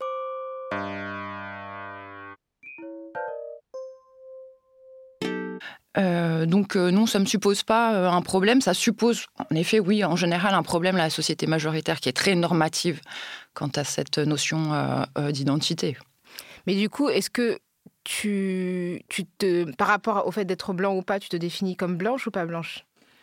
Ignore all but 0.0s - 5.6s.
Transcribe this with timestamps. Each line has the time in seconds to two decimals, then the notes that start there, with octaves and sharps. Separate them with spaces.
0.01 C5 D6
0.71 G2 D#5
2.63 D7 D#7
2.78 E4 C#5
3.15 B4 C5 D5 F5 A5 G6
3.28 A#4 D5 D#5
3.74 C5
5.22 F#3 B3 D#4 G4 A4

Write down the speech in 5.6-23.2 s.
Donc non, ça ne suppose pas un problème. Ça suppose, en effet, oui, en général, un problème à la société majoritaire qui est très normative quant à cette notion d'identité. Mais du coup, est-ce que tu, tu te, par rapport au fait d'être blanc ou pas, tu te définis comme blanche ou pas blanche?